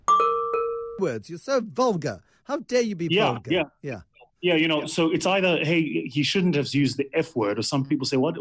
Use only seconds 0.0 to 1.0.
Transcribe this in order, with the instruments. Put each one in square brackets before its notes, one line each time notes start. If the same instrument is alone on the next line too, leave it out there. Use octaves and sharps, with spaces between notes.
[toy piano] D6
A#4
A#4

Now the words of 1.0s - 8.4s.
words. You're so vulgar. How dare you be yeah, vulgar? Yeah, yeah. Yeah, you know, so it's either hey, he shouldn't have used the F word, or some people say, what